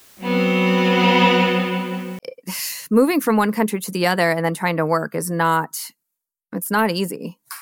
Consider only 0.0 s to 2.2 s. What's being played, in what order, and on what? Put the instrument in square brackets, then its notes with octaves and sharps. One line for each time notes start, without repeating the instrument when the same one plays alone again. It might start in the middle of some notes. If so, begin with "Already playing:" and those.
[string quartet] F#3 B3 C4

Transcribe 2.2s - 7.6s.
moving from one country to the other and then trying to work is not it's not easy.